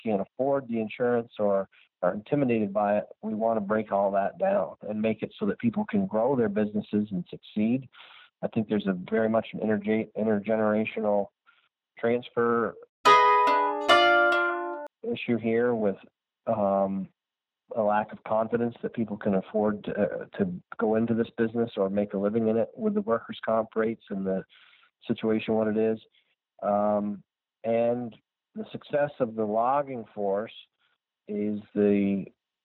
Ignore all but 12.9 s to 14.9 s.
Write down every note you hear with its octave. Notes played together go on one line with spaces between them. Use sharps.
G#4 B4 D#5
D4
F4 D5 F5
D4